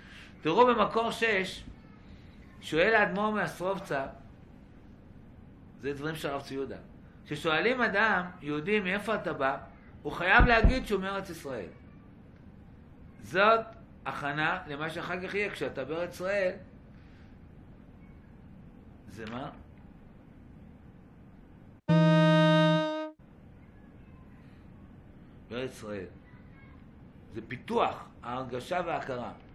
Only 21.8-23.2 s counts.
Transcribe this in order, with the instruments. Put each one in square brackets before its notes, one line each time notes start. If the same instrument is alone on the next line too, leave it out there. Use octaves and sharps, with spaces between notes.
[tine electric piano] E3 [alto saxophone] D#4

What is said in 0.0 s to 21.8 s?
תראו במקור שש, שואל האדמו"ר מאסרובצה, זה דברים של הרב ציודה, כששואלים אדם, יהודי, מאיפה אתה בא, הוא חייב להגיד שהוא מארץ ישראל. זאת הכנה למה שאחר כך יהיה, כשאתה בארץ ישראל, זה מה?